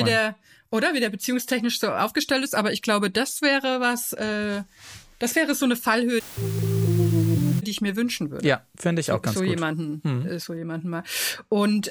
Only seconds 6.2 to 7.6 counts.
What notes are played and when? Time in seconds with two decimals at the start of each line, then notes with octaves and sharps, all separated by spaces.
6.37 A2 E3 G4
6.63 G4
6.87 F4
7.12 E4
7.37 C3 F3 D4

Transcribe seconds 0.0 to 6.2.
wie der, oder wie der beziehungstechnisch so aufgestellt ist, aber ich glaube, das wäre was, äh, das wäre so eine Fallhöhe,